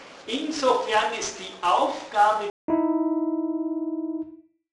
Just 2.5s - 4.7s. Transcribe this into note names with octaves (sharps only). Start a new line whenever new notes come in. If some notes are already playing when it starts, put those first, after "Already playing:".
D#4 E4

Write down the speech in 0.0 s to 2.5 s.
insofern es die Aufgabe